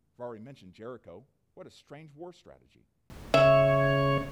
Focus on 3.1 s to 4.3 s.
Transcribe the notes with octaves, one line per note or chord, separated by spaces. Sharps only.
C#3 C#5 E5